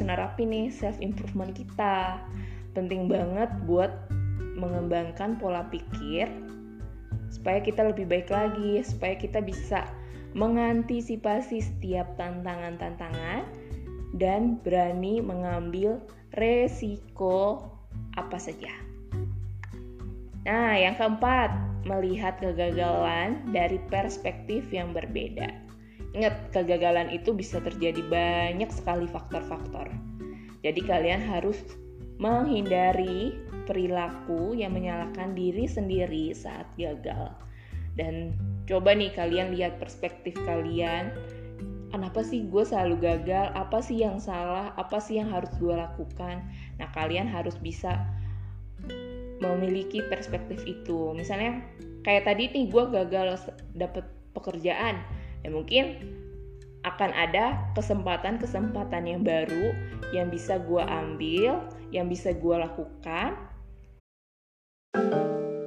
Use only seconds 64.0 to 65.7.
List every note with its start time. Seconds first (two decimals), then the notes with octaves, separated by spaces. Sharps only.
64.94 G3 G#3 A#3 G4 A4 C5
65.12 D#3 G#4 D5 G5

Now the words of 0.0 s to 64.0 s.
nerapin nih self improvement kita. Penting banget buat mengembangkan pola pikir supaya kita lebih baik lagi, supaya kita bisa mengantisipasi setiap tantangan-tantangan, dan berani mengambil resiko apa saja. Nah, yang keempat, melihat kegagalan dari perspektif yang berbeda. Ingat, kegagalan itu bisa terjadi banyak sekali faktor-faktor. Jadi kalian harus menghindari perilaku yang menyalahkan diri sendiri saat gagal. Dan coba nih kalian lihat perspektif kalian. Kenapa sih gue selalu gagal? Apa sih yang salah? Apa sih yang harus gue lakukan? Nah kalian harus bisa memiliki perspektif itu. Misalnya kayak tadi nih gue gagal dapet pekerjaan. Ya mungkin akan ada kesempatan-kesempatan yang baru yang bisa gue ambil yang bisa gue lakukan